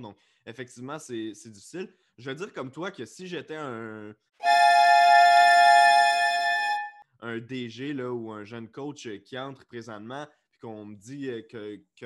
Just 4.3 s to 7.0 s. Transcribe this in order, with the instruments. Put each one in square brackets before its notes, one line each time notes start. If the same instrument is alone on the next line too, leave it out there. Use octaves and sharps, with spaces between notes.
[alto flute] F5 [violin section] G#5 A6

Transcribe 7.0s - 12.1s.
DG là, ou un jeune coach qui entre présentement, puis qu'on me dit que, que